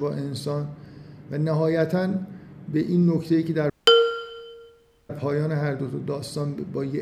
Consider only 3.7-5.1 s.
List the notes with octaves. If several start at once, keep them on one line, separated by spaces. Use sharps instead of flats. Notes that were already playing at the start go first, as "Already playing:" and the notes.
A#4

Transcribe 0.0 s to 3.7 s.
با انسان و نهایتا به این نکته که در